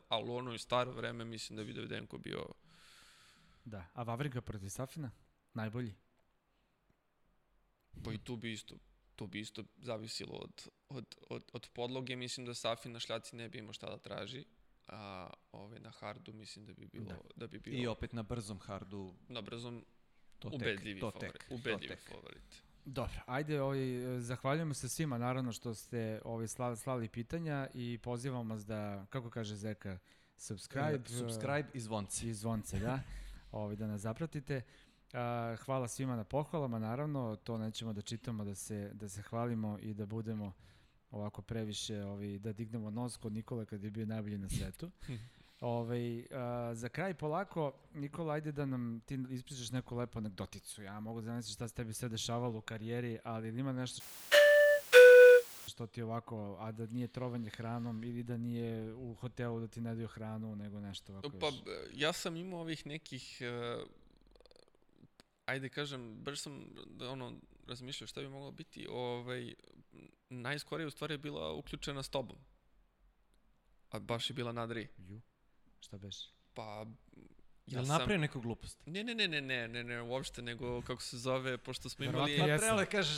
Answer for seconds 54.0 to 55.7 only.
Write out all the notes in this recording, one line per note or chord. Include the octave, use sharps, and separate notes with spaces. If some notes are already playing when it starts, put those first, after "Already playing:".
D5
B4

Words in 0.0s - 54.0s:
ali u onoj staro vreme mislim da bi Davidenko bio... Da, a Vavrinka protiv Safina? Najbolji? Pa i tu bi isto, to bi isto zavisilo od, od, od, od podloge. Mislim da Safin na šljaci ne bi imao šta da traži, a ovaj, na hardu mislim da bi bilo... Da, da bi bilo I opet na brzom hardu... Na brzom to ubedljivi to favorit. Tek, ubedljivi to favorit. Dobro, ajde, ovaj, zahvaljujemo se svima, naravno, što ste ovaj, slali, slali pitanja i pozivamo vas da, kako kaže Zeka, subscribe. Uh, subscribe i zvonce. I zvonce, da, ovaj, da nas zapratite. Uh, hvala svima na pohvalama, naravno, to nećemo da čitamo, da se, da se hvalimo i da budemo ovako previše, ovaj, da dignemo nos kod Nikola kad je bio najbolji na svetu. Ovaj, uh, za kraj polako, Nikola, ajde da nam ti ispričaš neku lepu anegdoticu. Ja mogu da zamislim šta se tebi sve dešavalo u karijeri, ali ima nešto